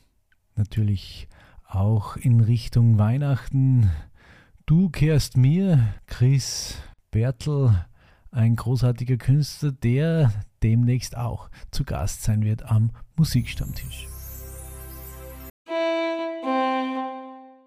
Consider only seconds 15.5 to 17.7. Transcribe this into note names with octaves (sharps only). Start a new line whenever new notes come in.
E4
C4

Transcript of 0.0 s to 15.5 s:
Natürlich auch in Richtung Weihnachten. Du kehrst mir, Chris Bertel, ein großartiger Künstler, der demnächst auch zu Gast sein wird am Musikstammtisch.